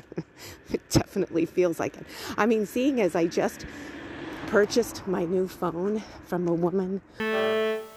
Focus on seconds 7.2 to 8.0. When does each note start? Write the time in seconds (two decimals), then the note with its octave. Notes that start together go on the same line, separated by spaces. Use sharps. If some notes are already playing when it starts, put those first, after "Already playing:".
Already playing: A3
7.33 A2 G3